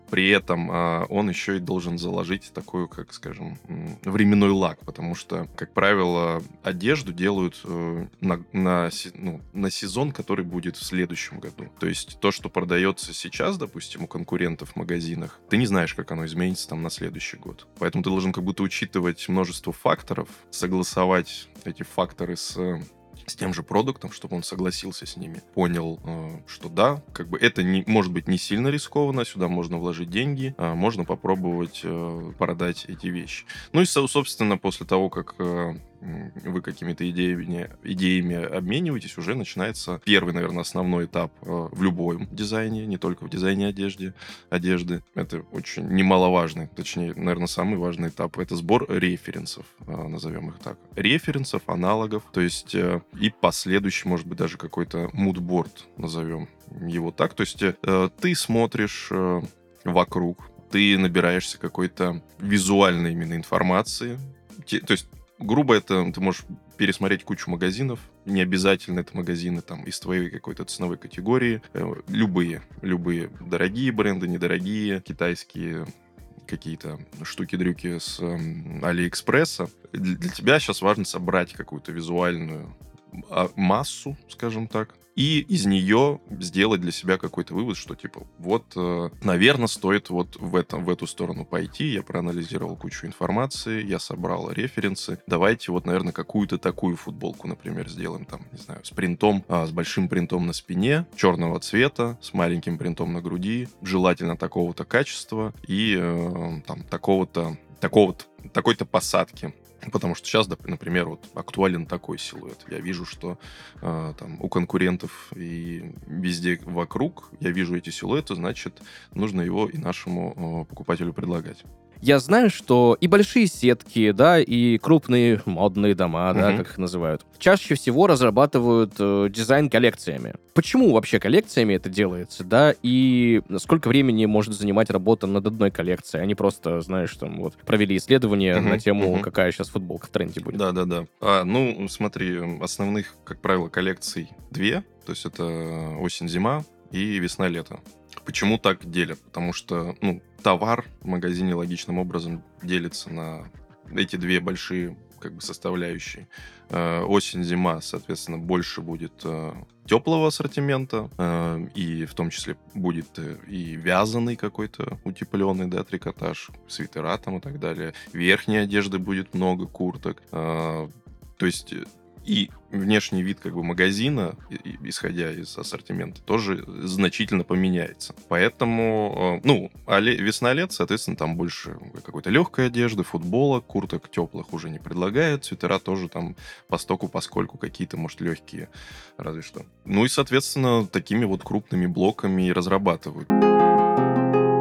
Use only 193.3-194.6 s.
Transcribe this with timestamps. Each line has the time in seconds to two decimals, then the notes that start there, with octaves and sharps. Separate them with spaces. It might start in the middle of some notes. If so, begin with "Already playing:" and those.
Already playing: F3 G#3 C4 F4
193.42 G#4
193.59 F3
193.78 F3
193.97 C3
194.16 C4
194.33 G#4